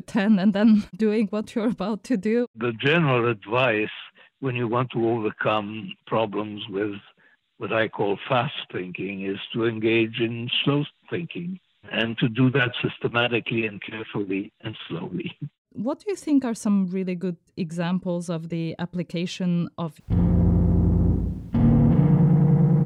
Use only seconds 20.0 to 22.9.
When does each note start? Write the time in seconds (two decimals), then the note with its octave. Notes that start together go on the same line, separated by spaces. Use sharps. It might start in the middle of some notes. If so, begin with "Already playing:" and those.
20.10 A1 F2
21.54 F1 A2 D3 A#3
21.90 D3 E3 F3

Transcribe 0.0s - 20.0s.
10 and then doing what you're about to do. The general advice when you want to overcome problems with what I call fast thinking is to engage in slow thinking and to do that systematically and carefully and slowly. What do you think are some really good examples of the application of